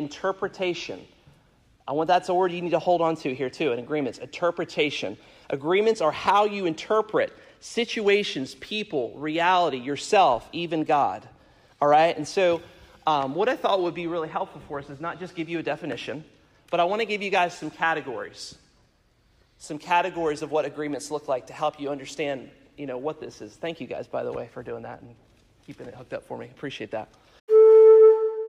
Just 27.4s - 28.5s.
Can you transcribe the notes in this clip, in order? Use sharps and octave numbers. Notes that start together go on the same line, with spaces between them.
A4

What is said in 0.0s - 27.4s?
Interpretation. I want that's a word you need to hold on to here too in agreements. Interpretation. Agreements are how you interpret situations, people, reality, yourself, even God. All right? And so, um, what I thought would be really helpful for us is not just give you a definition, but I want to give you guys some categories. Some categories of what agreements look like to help you understand you know what this is. Thank you guys, by the way, for doing that and keeping it hooked up for me. Appreciate that.